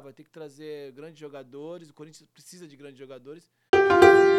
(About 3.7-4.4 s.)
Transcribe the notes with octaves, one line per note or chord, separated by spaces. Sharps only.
G4
F4
G4